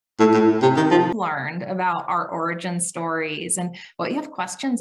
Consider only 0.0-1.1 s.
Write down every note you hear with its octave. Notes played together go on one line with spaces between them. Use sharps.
A2
A2
C3
D#3
F3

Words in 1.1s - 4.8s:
learned about our origin stories and what you have questions